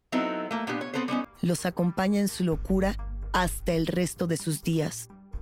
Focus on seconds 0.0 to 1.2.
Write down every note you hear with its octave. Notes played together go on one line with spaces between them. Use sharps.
F#3 B3 C4 D#4 E4 A4
A3 A#3
A#2 B3 D4 G4
C#5
B3 C4 A4 B4 C5
G3 B3 C#4 D#4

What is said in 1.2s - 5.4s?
los acompaña en su locura hasta el resto de sus días.